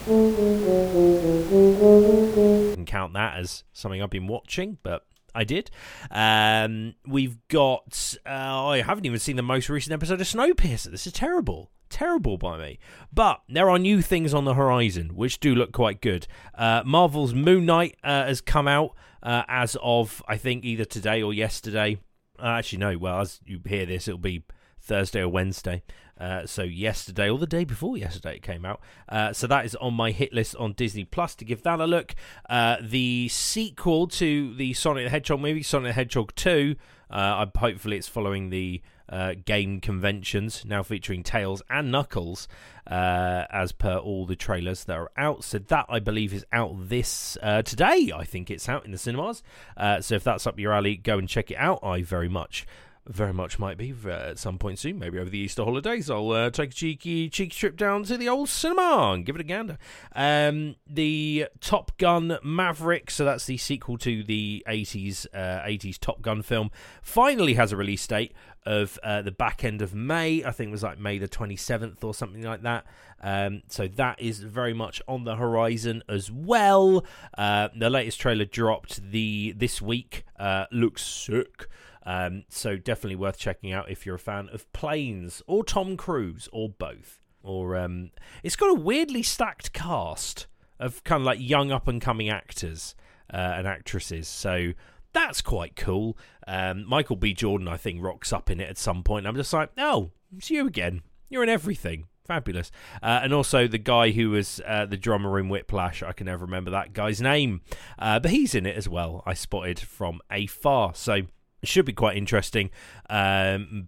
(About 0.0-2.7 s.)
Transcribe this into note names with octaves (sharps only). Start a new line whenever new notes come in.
A3
G#3
F#3
F3
E3
G3
G#3
A3
G#3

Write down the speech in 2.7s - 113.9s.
can count that as something I've been watching, but I did. Um, we've got. Uh, I haven't even seen the most recent episode of Snowpiercer. This is terrible terrible by me. But there are new things on the horizon which do look quite good. Uh, Marvel's Moon Knight uh, has come out uh, as of, I think, either today or yesterday. Uh, actually, no, well, as you hear this, it'll be Thursday or Wednesday. Uh, so yesterday or the day before yesterday it came out. Uh, so that is on my hit list on Disney Plus to give that a look. Uh, the sequel to the Sonic the Hedgehog movie, Sonic the Hedgehog 2. Uh, hopefully it's following the uh, game conventions, now featuring Tails and Knuckles, uh, as per all the trailers that are out. So that I believe is out this uh, today. I think it's out in the cinemas. Uh, so if that's up your alley, go and check it out. I very much very much might be uh, at some point soon, maybe over the Easter holidays. I'll uh, take a cheeky cheeky trip down to the old cinema and give it a gander. Um, the Top Gun Maverick, so that's the sequel to the 80s uh, 80s Top Gun film, finally has a release date of uh, the back end of May. I think it was like May the 27th or something like that. Um, so that is very much on the horizon as well. Uh, the latest trailer dropped the this week. Uh, looks sick. Um, so definitely worth checking out if you're a fan of planes or Tom Cruise or both. Or um, it's got a weirdly stacked cast of kind of like young up and coming actors uh, and actresses. So that's quite cool. Um, Michael B. Jordan, I think, rocks up in it at some point. I'm just like, oh, it's you again. You're in everything. Fabulous. Uh, and also the guy who was uh, the drummer in Whiplash. I can never remember that guy's name. Uh, but he's in it as well. I spotted from afar. So should be quite interesting. Um,